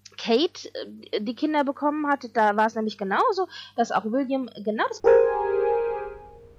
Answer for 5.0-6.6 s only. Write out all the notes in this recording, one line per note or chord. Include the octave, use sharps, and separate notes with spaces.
G4 G#4 A#4 C5 G#5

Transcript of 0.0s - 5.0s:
Kate äh, die Kinder bekommen hat, da war es nämlich genauso, dass auch William genau das